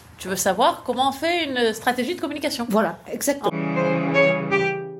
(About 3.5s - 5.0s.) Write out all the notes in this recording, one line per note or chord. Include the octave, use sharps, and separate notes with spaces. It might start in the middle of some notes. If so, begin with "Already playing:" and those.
Already playing: C#3 E3 G3
C5
C#5
G4